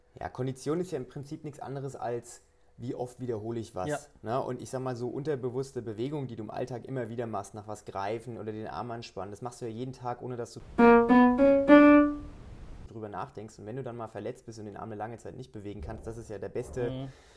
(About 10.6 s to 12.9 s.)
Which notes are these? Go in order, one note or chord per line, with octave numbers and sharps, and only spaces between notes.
A#3
B3
C#4
D4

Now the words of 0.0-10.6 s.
Ja, Kondition ist ja im Prinzip nichts anderes als, wie oft wiederhole ich was. Ja. Ne? Und ich sag mal, so unterbewusste Bewegungen, die du im Alltag immer wieder machst, nach was greifen oder den Arm anspannen, das machst du ja jeden Tag, ohne dass du